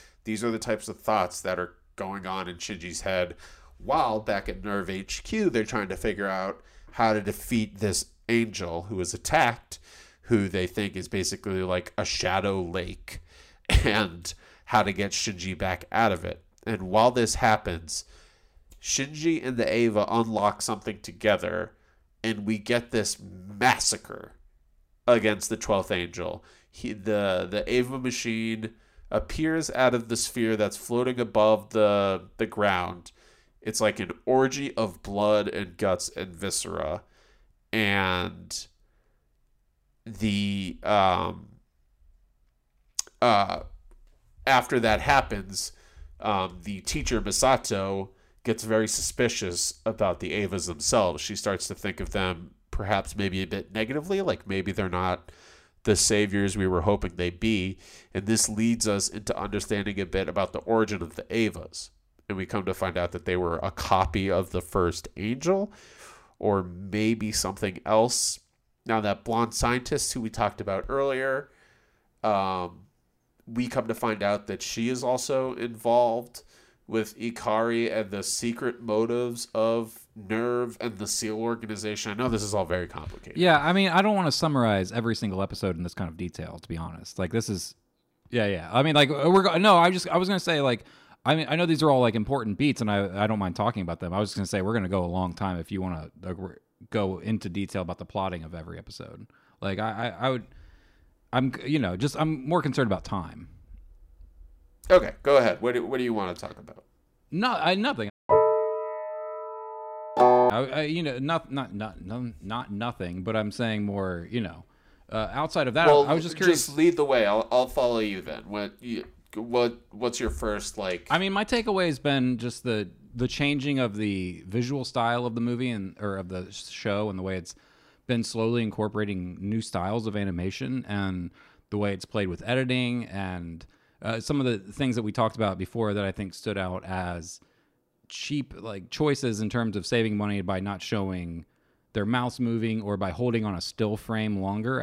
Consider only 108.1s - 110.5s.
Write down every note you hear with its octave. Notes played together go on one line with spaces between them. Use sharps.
A4 D#5 B5
B2 G5 A5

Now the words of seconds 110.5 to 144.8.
I, I you know, not not not not nothing. But I'm saying more. You know, uh, outside of that, Well, I was just curious. Just lead the way. I'll, I'll follow you then. What you, what what's your first like? I mean, my takeaway has been just the the changing of the visual style of the movie and or of the show and the way it's been slowly incorporating new styles of animation and the way it's played with editing and uh, some of the things that we talked about before that I think stood out as cheap like choices in terms of saving money by not showing their mouths moving or by holding on a still frame longer.